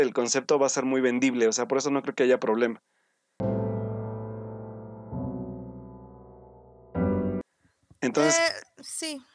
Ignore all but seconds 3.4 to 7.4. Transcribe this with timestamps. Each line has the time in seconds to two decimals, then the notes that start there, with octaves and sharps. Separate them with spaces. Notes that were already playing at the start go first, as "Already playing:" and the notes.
Already playing: B1 A2 E3 G3 A3 C4
5.11 C2 B2 F#3
6.95 G1 F#2 F#3 G3 B3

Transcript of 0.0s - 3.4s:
del concepto va a ser muy vendible, o sea, por eso no creo que haya problema.